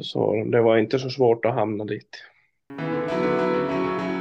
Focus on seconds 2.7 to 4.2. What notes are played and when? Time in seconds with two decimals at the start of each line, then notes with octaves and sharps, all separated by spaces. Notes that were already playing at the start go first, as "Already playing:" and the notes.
Already playing: C#3
2.78 E3 B3
2.93 D3
3.08 F#3 B3 E4
3.23 D3
3.38 F#3 B3 E4
3.54 C#3
3.69 F#3 C#4 E4
3.84 C#3
3.99 F#3 C#4 E4